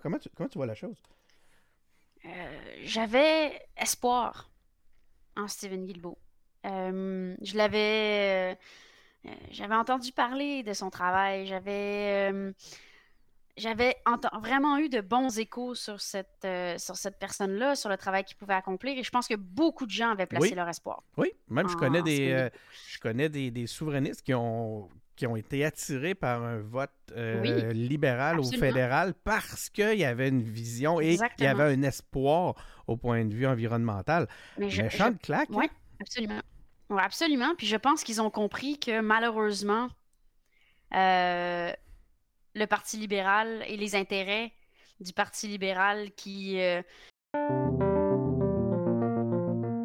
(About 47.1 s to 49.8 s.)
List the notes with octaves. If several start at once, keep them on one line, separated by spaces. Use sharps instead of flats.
D4
C3
E2
G3
D4
C3
E2
G3
A#2
F3
A#2
A#3
A#2
F3
A#2
A#3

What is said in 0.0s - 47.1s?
Comment tu, comment tu vois la chose? Euh, j'avais espoir en Steven Guilbeault. je l'avais j'avais entendu parler de son travail, j'avais j'avais vraiment eu de bons échos sur cette, euh, sur cette personne-là, sur le travail qu'il pouvait accomplir, et je pense que beaucoup de gens avaient placé leur espoir. Oui, même je connais, des, euh, je connais des, des, souverainistes qui ont, qui ont été attirés par un vote euh, libéral ou fédéral parce qu'il y avait une vision et qu'il y avait un espoir au point de vue environnemental. Mais je, Méchant claque. Oui, absolument. Ouais, absolument. Puis je pense qu'ils ont compris que malheureusement, le Parti libéral et les intérêts du Parti libéral qui euh,